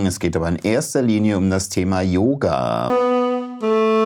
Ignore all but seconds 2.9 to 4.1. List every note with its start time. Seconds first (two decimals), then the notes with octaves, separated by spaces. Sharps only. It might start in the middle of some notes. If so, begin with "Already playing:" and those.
Already playing: B3
3.62 A3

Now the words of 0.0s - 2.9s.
Es geht aber in erster Linie um das Thema Yoga.